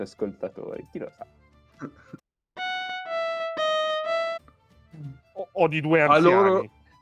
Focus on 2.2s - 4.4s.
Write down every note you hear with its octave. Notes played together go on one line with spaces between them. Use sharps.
F#5
E5
D#5
E5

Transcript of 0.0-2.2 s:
ascoltatori, chi lo sa.